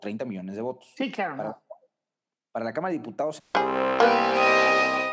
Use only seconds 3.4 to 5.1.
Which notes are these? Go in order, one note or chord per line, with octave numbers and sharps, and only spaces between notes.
C2 G3 C4 G#4 C5
A#3 B3 G4 B4 G#5
D#5 D#6